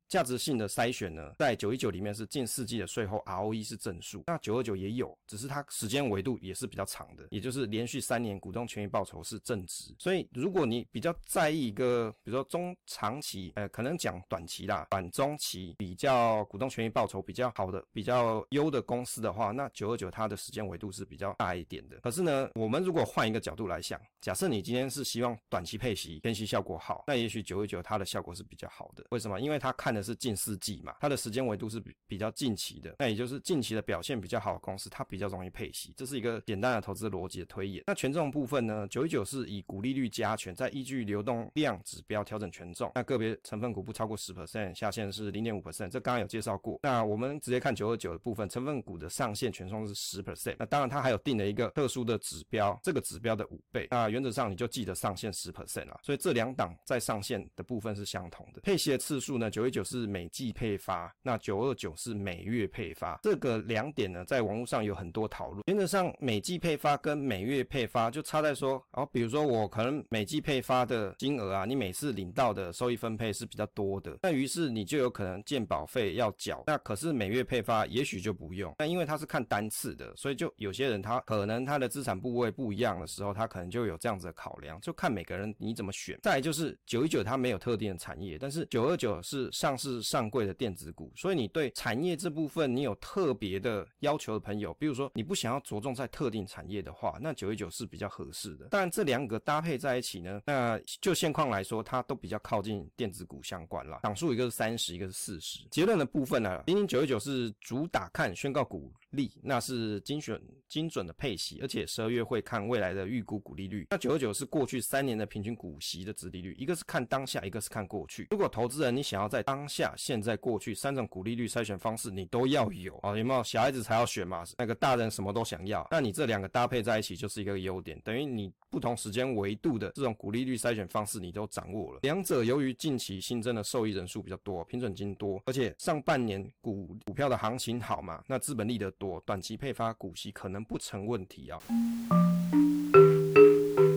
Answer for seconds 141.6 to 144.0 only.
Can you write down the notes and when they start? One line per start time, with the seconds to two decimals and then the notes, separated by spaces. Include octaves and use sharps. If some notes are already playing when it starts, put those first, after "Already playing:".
141.69 A#3
142.11 F3
142.53 D4
142.94 D#3 G4
143.36 D4 G#4
143.77 D#3 G4